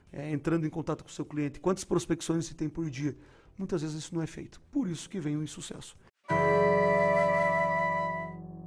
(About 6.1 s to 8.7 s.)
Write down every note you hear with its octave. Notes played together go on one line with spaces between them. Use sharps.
F#1 E3 D5 E5 B5 G6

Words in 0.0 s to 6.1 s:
entrando em contato com o seu cliente, quantas prospecções você tem por dia? Muitas vezes isso não é feito. Por isso que vem o insucesso.